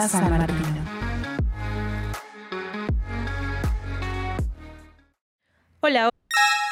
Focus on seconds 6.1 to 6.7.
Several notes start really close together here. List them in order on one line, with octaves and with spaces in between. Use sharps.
A#6 E6 G#5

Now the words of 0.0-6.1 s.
San Martino. Hola,